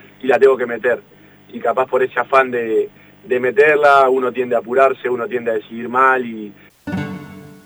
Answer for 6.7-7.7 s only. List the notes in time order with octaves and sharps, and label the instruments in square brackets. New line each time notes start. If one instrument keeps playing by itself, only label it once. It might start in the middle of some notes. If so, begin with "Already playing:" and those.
[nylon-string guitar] D4
F#3
D3
A3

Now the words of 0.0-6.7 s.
y la tengo que meter. Y capaz por ese afán de, de meterla uno tiende a apurarse, uno tiende a decidir mal y